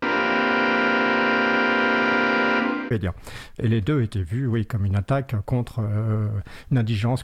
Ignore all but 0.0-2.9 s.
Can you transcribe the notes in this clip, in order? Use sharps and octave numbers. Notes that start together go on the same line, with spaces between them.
A#3 C4 D4 F4 G4 B4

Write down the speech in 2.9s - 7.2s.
et les deux étaient vus, oui, comme une attaque contre euh, une indigence